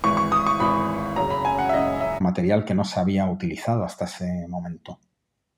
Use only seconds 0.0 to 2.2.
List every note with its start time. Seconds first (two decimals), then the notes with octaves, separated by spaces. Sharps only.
0.04 G#1 G#2 E3 C#6
0.17 C#6
0.32 D#6
0.47 C#6
0.60 G#1 G#2 E3 B5
1.16 F#1 F#2 C#3 A#5
1.30 B5
1.45 G#5
1.58 F#5
1.69 E5
1.73 F#1 F#2 C#3 D#5
2.01 E5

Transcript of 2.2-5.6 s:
Material que no se había utilizado hasta ese momento.